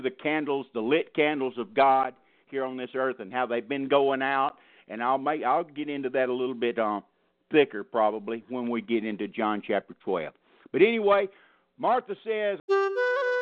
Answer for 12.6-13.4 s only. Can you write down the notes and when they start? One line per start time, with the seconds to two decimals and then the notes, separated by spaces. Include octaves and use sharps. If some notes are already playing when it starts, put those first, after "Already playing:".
12.69 G4
12.95 B4
13.16 C#5
13.22 B4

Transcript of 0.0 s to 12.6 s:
the candles, the lit candles of God here on this earth, and how they've been going out. And I'll make I'll get into that a little bit um, thicker probably when we get into John chapter 12. But anyway, Martha says,